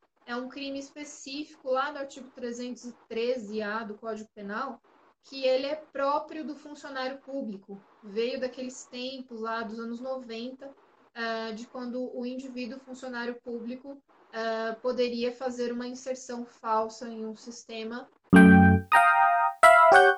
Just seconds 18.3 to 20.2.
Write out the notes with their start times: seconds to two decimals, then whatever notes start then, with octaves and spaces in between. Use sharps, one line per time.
18.33 F#2 A3 G5
18.92 F5 G5 A#5 D#6
19.63 E5 F5 B5
19.92 G4 C#5 F#5 G6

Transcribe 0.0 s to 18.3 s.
É um crime específico lá do artigo 313A do Código Penal, que ele é próprio do funcionário público. Veio daqueles tempos lá dos anos 90, uh, de quando o indivíduo funcionário público uh, poderia fazer uma inserção falsa em um sistema uh,